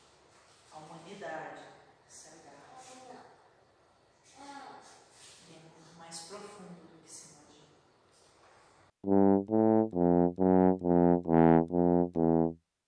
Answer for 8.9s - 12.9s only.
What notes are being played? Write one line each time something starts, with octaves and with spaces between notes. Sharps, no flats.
G2
A2
F2
F#2
F2
E2
F2
E2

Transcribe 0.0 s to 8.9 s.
A humanidade se agarra. É muito mais profundo do que se imagina.